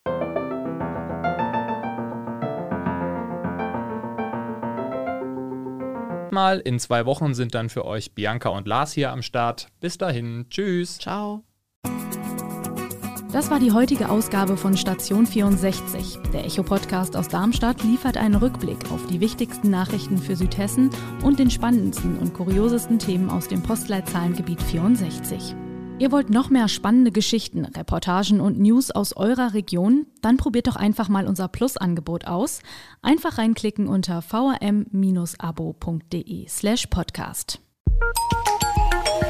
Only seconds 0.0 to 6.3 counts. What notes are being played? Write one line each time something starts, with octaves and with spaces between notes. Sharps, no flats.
E2 C5
E3 D5
C3 D5
C3 E5
E3
E2
E2
E2
F3 F5
A#2 A5
A#2 A5
A3 A5
A#2 G5
A#2
A#2
A#2
D3 E5
F3
F2
F2
F3
A#3
F3
F2
A3 G5
A#2
A3
A#2
A3 G5
A#2
A3
A#2
C3 E5
C4 E5
C4 F5
C3
C3
C3
C3
C4
A#3
F3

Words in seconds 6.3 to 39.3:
Mal. In zwei Wochen sind dann für euch Bianca und Lars hier am Start. Bis dahin. Tschüss. Ciao. Das war die heutige Ausgabe von Station 64. Der Echo-Podcast aus Darmstadt liefert einen Rückblick auf die wichtigsten Nachrichten für Südhessen und den spannendsten und kuriosesten Themen aus dem Postleitzahlengebiet 64. Ihr wollt noch mehr spannende Geschichten, Reportagen und News aus eurer Region? Dann probiert doch einfach mal unser Plus-Angebot aus. Einfach reinklicken unter vrm-abo.de slash podcast.